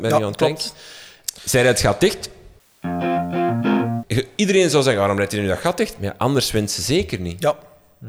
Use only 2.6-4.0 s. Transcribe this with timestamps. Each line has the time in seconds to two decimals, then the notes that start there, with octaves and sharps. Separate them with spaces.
2.84 F2
3.01 F3 C4 F4
3.16 F2
3.33 F3 C4 F4
3.48 A#2
3.64 G#3 C4 F4 A#4
3.80 A#2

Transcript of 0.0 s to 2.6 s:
met Ja, klopt. Zij rijdt het gaat dicht.